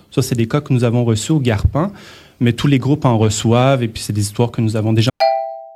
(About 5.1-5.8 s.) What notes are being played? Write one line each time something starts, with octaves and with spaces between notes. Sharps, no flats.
E5 G5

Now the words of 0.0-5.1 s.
Ça, c'est des cas que nous avons reçus au Garpan, mais tous les groupes en reçoivent, et puis c'est des histoires que nous avons déjà